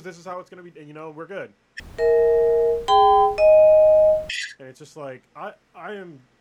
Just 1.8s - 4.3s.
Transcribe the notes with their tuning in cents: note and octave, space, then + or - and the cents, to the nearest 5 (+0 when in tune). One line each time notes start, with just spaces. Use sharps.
A#4 +0 E5 -35 G#5 +10
G#4 +0 G5 +0 B5 +45
D#5 +0 G#5 +0